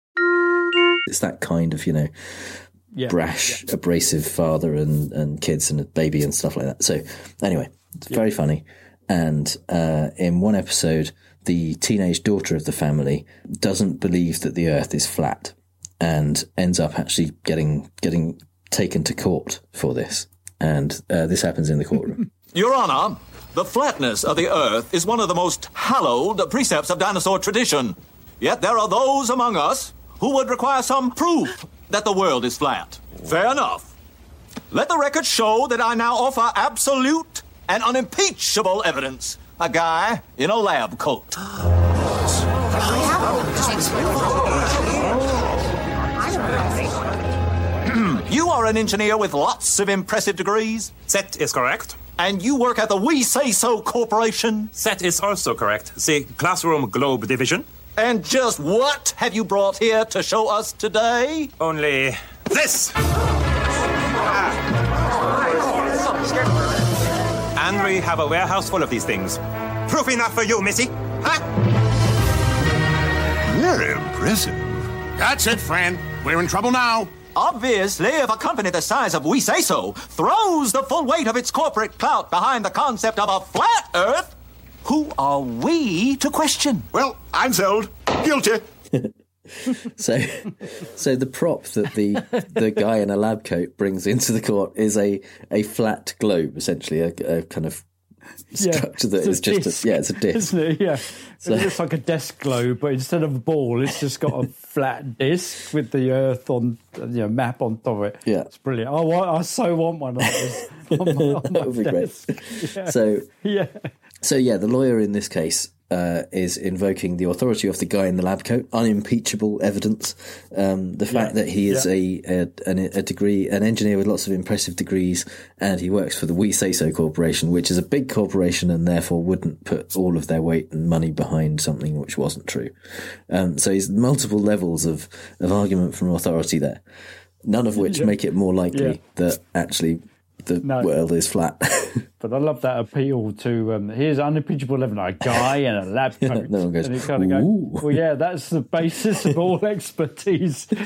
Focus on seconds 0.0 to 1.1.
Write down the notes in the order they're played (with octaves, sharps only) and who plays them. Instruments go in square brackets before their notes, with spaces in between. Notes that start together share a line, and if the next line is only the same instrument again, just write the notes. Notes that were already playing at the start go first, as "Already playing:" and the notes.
[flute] F4 [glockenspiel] F6 A#6
[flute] F4 [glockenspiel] C#7 F7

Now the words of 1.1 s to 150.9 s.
It's that kind of, you know, yeah, brash, yeah. abrasive father and, and kids and a baby and stuff like that. So anyway, it's yeah. very funny. And, uh, in one episode, the teenage daughter of the family doesn't believe that the earth is flat and ends up actually getting, getting taken to court for this. And, uh, this happens in the courtroom. Your Honor, the flatness of the Earth is one of the most hallowed precepts of dinosaur tradition. Yet there are those among us who would require some proof that the world is flat. Fair enough. Let the record show that I now offer absolute and unimpeachable evidence. A guy in a lab coat. you are an engineer with lots of impressive degrees. That is correct. And you work at the We Say So Corporation. That is also correct. The Classroom Globe Division. And just what have you brought here to show us today? Only this! And we have a warehouse full of these things. Proof enough for you, Missy. Huh? Very impressive. That's it, friend. We're in trouble now. Obviously, if a company the size of We Say So throws the full weight of its corporate clout behind the concept of a flat Earth, who are we to question? Well, I'm sold. Guilty. so, so the prop that the the guy in a lab coat brings into the court is a a flat globe, essentially a, a kind of structure that is just disc, a, yeah, it's a disc, isn't it? Yeah, So- it looks like a desk globe, but instead of a ball, it's just got a flat disc with the Earth on, you know, map on top of it. Yeah. it's brilliant. Oh, I want, I so want one of those. On my, on That would be great. Yeah. So yeah, So yeah, the lawyer in this case uh, is invoking the authority of the guy in the lab coat, unimpeachable evidence. Um, the fact Yeah. that he is Yeah. a, a a degree, an engineer with lots of impressive degrees, and he works for the We Say So Corporation, which is a big corporation and therefore wouldn't put all of their weight and money behind something which wasn't true. Um, so he's multiple levels of of argument from authority there, none of which Yeah. make it more likely that actually the No. world is flat. but I love that appeal to um, here's unimpeachable evidence. A guy in a lab coat, no one goes, and you kind of go, well, yeah, that's the basis of all expertise,